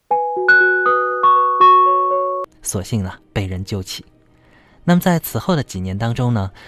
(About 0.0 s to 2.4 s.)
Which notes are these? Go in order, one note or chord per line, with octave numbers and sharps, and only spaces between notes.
B4 G#5
F#4
F#6
F#4
B4 D#6
B4
C#6
B4
F#4 C#6
C#5
C#5